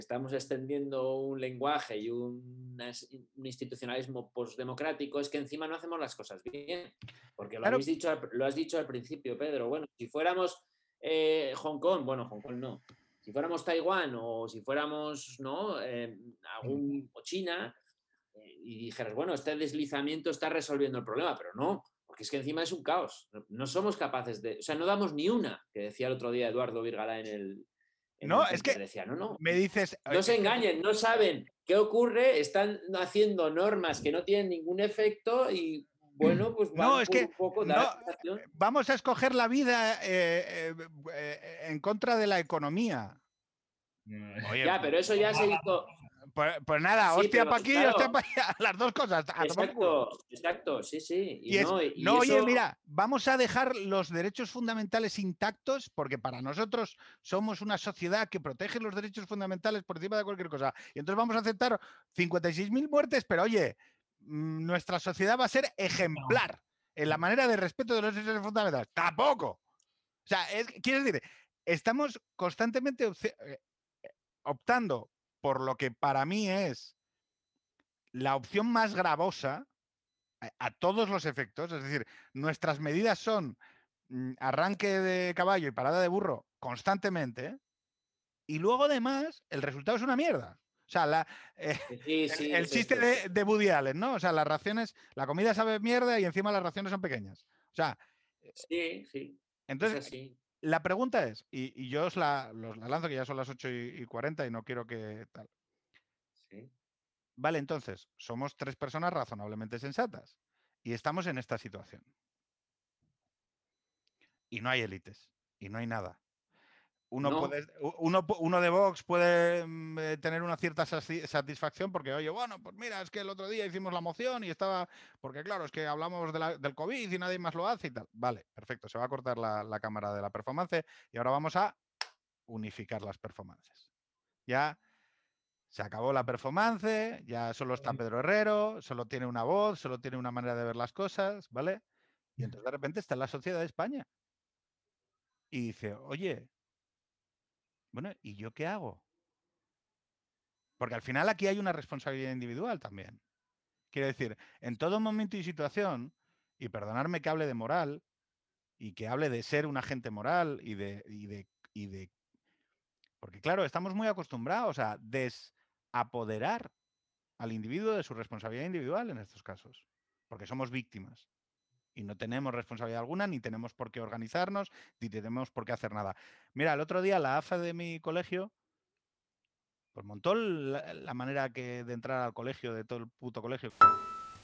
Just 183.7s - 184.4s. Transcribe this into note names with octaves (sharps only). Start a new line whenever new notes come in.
E6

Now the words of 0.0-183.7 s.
estamos extendiendo un lenguaje y un, institucionalismo postdemocrático, es que encima no hacemos las cosas bien. Porque lo, dicho, lo has dicho al principio, Pedro. Bueno, si fuéramos eh, Hong Kong, bueno, Hong Kong no. Si fuéramos Taiwán o si fuéramos ¿no? Eh, algún, o China, eh, y dijeras, bueno, este deslizamiento está resolviendo el problema, pero no, porque es que encima es un caos. No somos capaces de, o sea, no damos ni una, que decía el otro día Eduardo Virgala en el... no, es que decía, no, no, me dices... No se engañen, no saben qué ocurre, están haciendo normas que no tienen ningún efecto y bueno, pues no, es que vamos a escoger la vida eh, eh, en contra de la economía. ya, pero eso ya se hizo, pues, pues, nada, hostia para aquí, hostia para allá, las dos cosas. Exacto, exacto, sí, sí. no, oye, mira, vamos a dejar los derechos fundamentales intactos porque para nosotros somos una sociedad que protege los derechos fundamentales por encima de cualquier cosa. Y entonces vamos a aceptar 56.000 muertes, pero oye, mm, nuestra sociedad va a ser ejemplar en la manera de respeto de los derechos fundamentales. Tampoco. O sea, es, quiero decir, estamos constantemente eh, optando por lo que para mí es la opción más gravosa a, todos los efectos, es decir, nuestras medidas son mm, arranque de caballo y parada de burro constantemente, y luego además el resultado es una mierda. O sea, la, eh, el, chiste de, de, Woody Allen, ¿no? O sea, las raciones, la comida sabe mierda y encima las raciones son pequeñas. O sea. Sí, sí. Entonces, la pregunta es, y, yo os la, lanzo que ya son las 8 y, 40 y no quiero que tal. Sí. Vale, entonces, somos tres personas razonablemente sensatas y estamos en esta situación. Y no hay élites y no hay nada. Uno, puede, uno, de Vox puede mm, eh, tener una cierta satisfacción porque, oye, bueno, pues mira, es que el otro día hicimos la moción y estaba, porque claro, es que hablamos del COVID y nadie más lo hace y tal. Vale, perfecto, se va a cortar la, cámara de la performance y ahora vamos a unificar las performances. Ya se acabó la performance, ya solo está Pedro Herrero, solo tiene una voz, solo tiene una manera de ver las cosas, ¿vale? Y entonces de repente está en la sociedad de España. Y dice, oye, bueno, ¿y yo qué hago? Porque al final aquí hay una responsabilidad individual también. Quiero decir, en todo momento y situación, y perdonarme que hable de moral, y que hable de ser un agente moral y de, y de, y de... Porque claro, estamos muy acostumbrados a desapoderar al individuo de su responsabilidad individual en estos casos, porque somos víctimas y no tenemos responsabilidad alguna, ni tenemos por qué organizarnos, ni tenemos por qué hacer nada. Mira, el otro día la AFA de mi colegio, pues montó la, manera que, de entrar al colegio, de todo el puto colegio,